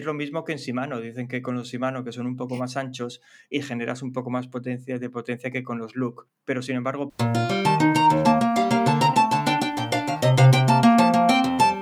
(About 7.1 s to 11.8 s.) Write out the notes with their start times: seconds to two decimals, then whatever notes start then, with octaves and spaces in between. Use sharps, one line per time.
7.19 A#2
7.35 F4
7.49 G3
7.65 D#3 A5
7.80 D#4
7.95 D#3 A#5
8.10 D#2
8.25 A#3 A5
8.41 A#3
8.56 G3 F5
8.71 A#3 F5
8.86 D3 A5
9.01 C4 A#5
9.16 A3 A5
9.31 D3 A5
9.47 D4 G5
9.61 D4 G5
9.77 A#2 G5
9.92 D4 F5
10.07 D#3 F5
10.22 C3 D#5
10.37 C3 F5
10.53 C3 G5
10.68 A#3 A5
10.83 A#3
10.98 F3 A5
11.14 A#3
11.29 C4 G5
11.44 F2
11.59 G3 A5